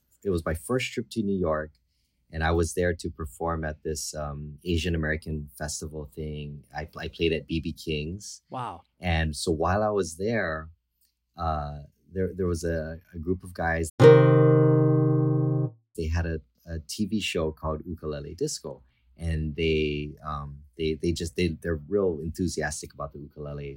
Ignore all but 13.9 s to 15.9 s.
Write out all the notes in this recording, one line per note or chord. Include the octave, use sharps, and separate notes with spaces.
C3 D#3 A#4